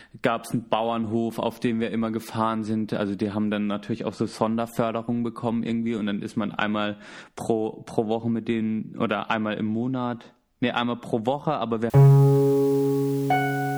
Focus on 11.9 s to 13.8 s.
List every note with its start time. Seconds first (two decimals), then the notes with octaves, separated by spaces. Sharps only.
11.94 C#3
13.30 F#5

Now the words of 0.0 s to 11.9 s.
gab es einen Bauernhof, auf dem wir immer gefahren sind. Also die haben dann natürlich auch so Sonderförderung bekommen irgendwie und dann ist man einmal pro, pro Woche mit denen oder einmal im Monat Nee, einmal pro Woche, aber wir